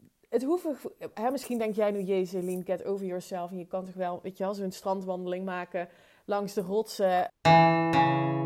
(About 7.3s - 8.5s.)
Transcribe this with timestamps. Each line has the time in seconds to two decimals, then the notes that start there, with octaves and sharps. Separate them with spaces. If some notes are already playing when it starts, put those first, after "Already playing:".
7.45 E3
7.93 C#3